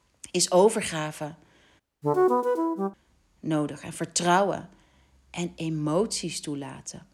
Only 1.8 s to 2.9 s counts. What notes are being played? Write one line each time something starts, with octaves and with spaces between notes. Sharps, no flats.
D3
F#4
B3
B4
E4
G3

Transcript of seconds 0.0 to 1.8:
is overgave